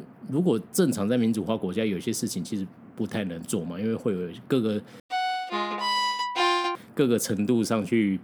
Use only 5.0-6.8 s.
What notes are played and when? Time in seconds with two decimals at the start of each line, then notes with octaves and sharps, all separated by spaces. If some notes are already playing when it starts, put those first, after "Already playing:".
5.11 F#5
5.51 G#3 F4
5.79 B5
6.36 F4 G5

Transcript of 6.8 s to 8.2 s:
各个程度上去。